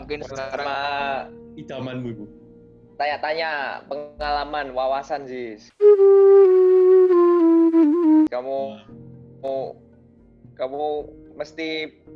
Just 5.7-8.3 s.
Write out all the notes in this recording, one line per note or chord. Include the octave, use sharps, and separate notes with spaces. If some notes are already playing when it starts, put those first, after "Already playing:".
G#4
G4
F#4
F#4
F4
E4
E4
D4
F4
D#4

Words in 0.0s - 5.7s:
mungkin sekarang Idamanmu ibu. Tanya-tanya pengalaman wawasan Jis.